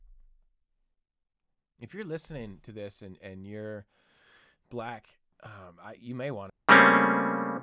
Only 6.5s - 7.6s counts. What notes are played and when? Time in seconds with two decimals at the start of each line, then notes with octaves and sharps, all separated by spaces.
6.69 C#3 G3 A3 A#3 C4 C#4